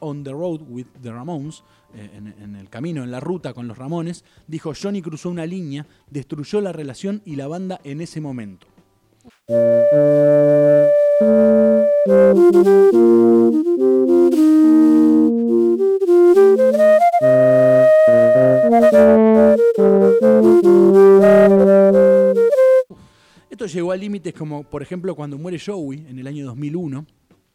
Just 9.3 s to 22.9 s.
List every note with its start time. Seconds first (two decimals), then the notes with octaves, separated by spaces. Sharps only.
9.49 A#2 D5
9.92 D3
11.21 A3
12.06 G3 C5
12.35 F4
12.50 G3 F4
12.65 G4
12.93 A#3 F4
13.52 D#4
13.64 F4
13.78 C4 G4
14.07 F4
14.32 F4
14.36 D#4
14.63 A#3
15.49 F4
15.78 G4
16.00 G4
16.07 F4
16.35 A3 G4
16.57 C5
16.73 D5
16.78 D#5
17.00 F5
17.12 F5
17.21 C3 D#5
18.07 A#2
18.35 C3
18.64 A#3
18.71 F5
18.81 D#5
18.92 A3 D5
19.36 D5
19.57 A#4
19.74 A#4
19.78 G3 A4
20.00 A#4
20.21 A3 C5
20.42 F4
20.63 G3 F4
20.93 G4
21.21 D#5
21.49 D5
21.59 C5
21.66 D5
21.92 C5
22.35 A#4
22.51 D5
22.56 C5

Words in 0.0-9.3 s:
On the Road with the Ramones, eh, en, en el camino, en la ruta con los Ramones, dijo, Johnny cruzó una línea, destruyó la relación y la banda en ese momento.